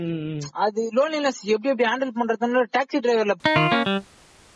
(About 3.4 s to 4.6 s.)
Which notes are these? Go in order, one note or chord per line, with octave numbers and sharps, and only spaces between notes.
D#4
D#3 F4
A#3 C#4
G3